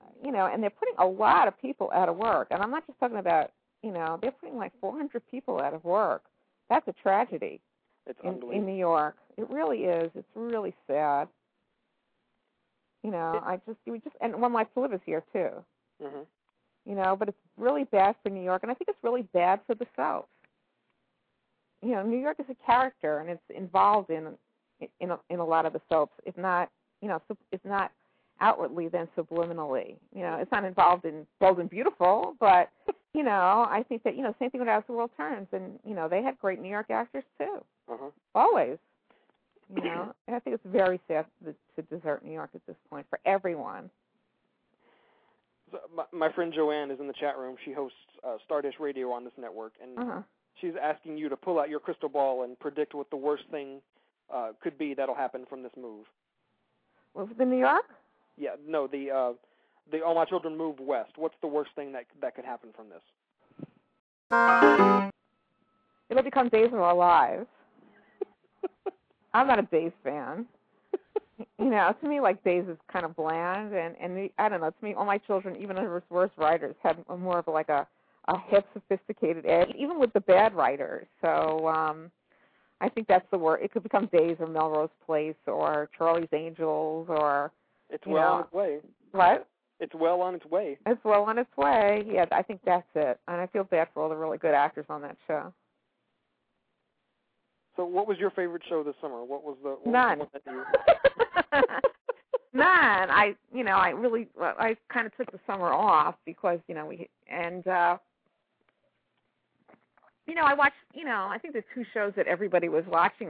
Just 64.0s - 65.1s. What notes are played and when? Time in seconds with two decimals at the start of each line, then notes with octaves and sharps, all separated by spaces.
64.31 A#3 A#4 C5
64.48 F#5 C6 D#6
64.62 D4 G#4
64.78 G3 B3 G#4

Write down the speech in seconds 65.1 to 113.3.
It'll become Days of Our Lives. I'm not a Days fan. You know, to me, like Days is kind of bland, and and the, I don't know. To me, all my children, even the worst writers, had a more of like a a hip, sophisticated edge, even with the bad writers. So um I think that's the word. It could become Days or Melrose Place or Charlie's Angels or It's well know, on its way. what? It's well on its way. It's well on its way. Yeah, I think that's it. And I feel bad for all the really good actors on that show. So, what was your favorite show this summer? What was the what None. Was the one that you, None. I, you know, I really, I kind of took the summer off because, you know, we and, uh you know, I watched, you know, I think the two shows that everybody was watching